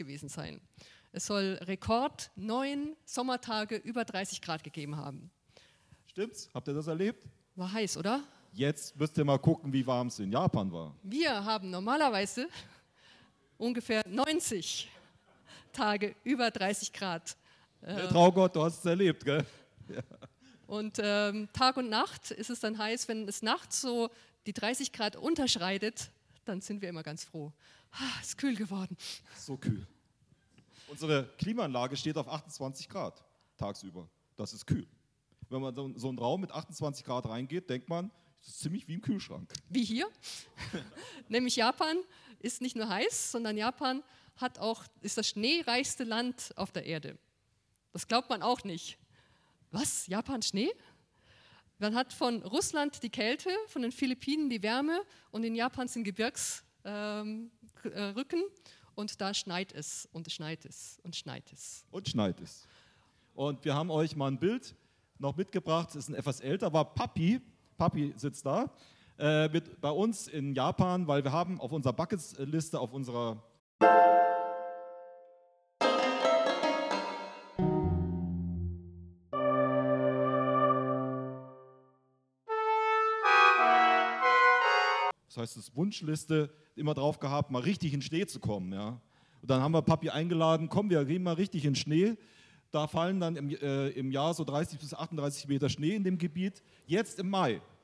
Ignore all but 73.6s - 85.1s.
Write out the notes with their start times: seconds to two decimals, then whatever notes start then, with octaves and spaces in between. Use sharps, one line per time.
73.81 A4 C5 F5
75.81 A#3 C4 D#4 G#4 C5
75.98 B3 C4
76.20 C4 D#4 E5
76.46 F4 C#5
76.63 C#4 D#4
76.91 G3 B4
77.59 D#3 F#3
77.83 F2
79.33 C3 D5
82.50 A4
83.24 F#4 G4 B4 G#5 D6 D#6
83.58 A#3 E4 F#4 E5 F#5
84.22 B4 F#5 C6
84.61 G#4 A4 C5 C#5 F#5 A#5